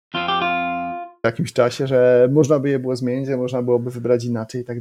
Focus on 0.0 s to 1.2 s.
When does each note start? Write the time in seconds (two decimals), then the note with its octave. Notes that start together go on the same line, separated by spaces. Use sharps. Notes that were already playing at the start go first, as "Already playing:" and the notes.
0.14 F2 F3 C4 F4
0.28 G4
0.42 F4